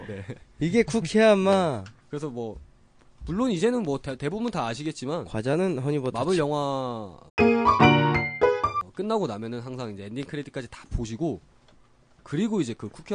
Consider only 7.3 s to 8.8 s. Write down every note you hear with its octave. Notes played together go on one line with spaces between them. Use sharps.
A#3 G#4 D#7
B5 C#6 D6
A#2 D3 F#4 A#5 D7 F#7
C7
G#4 B4
D6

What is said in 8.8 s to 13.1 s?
끝나고 나면은 항상 이제 엔딩 크레딧까지 다 보시고 그리고 이제 그 쿠키